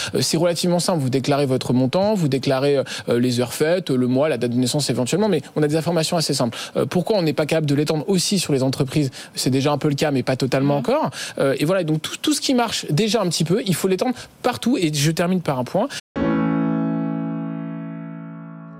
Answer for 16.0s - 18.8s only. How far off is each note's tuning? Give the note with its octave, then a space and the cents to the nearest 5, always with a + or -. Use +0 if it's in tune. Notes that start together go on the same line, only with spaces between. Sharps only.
E3 +0 A3 +0 C#4 +0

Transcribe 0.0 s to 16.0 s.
C'est relativement simple. Vous déclarez votre montant, vous déclarez les heures faites, le mois, la date de naissance éventuellement, mais on a des informations assez simples. pourquoi on n'est pas capable de l'étendre aussi sur les entreprises C'est déjà un peu le cas, mais pas totalement mmh. encore. Euh, et voilà, donc tout, tout, ce qui marche déjà un petit peu, il faut l'étendre partout. Et je termine par un point.